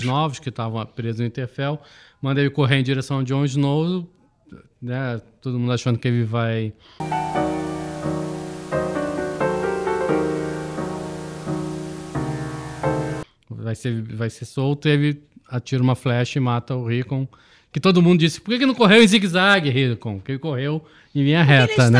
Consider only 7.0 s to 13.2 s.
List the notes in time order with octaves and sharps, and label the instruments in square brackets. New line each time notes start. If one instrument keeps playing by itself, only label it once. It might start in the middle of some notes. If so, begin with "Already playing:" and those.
Already playing: [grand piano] D#2 D#3 F#3 G5 A#5
F#5 A5
D#2 D#3 F#3 D5 F#5
D#2 D#3 F#3
D#2 D#3 F#3 C5 D#5
D4 F#4
D4 F#4
D#2 D#3 F#3 A4 C5
G4 A#4
F#4 A4
C5
D#2 D#3 F#3 G4 A#4
D#2 D#3 F#3
D#2 D#3 F#3
D2 C3 D#3
D2 C3 D#3 A4 C5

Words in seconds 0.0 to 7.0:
novos. que estavam presos no Interfell, manda ele correr em direção ao Jon Snow, né? Todo mundo achando que ele vai,